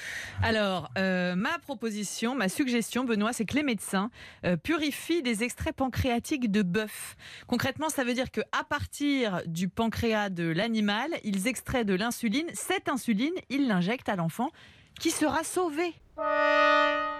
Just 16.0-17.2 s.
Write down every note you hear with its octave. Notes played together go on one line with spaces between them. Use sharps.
D4 D#5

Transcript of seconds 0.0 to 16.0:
Alors, euh, ma proposition, ma suggestion, Benoît, c'est que les médecins euh, purifient des extraits pancréatiques de bœuf. Concrètement, ça veut dire que à partir du pancréas de l'animal, ils extraient de l'insuline. Cette insuline, ils l'injectent à l'enfant qui sera sauvé.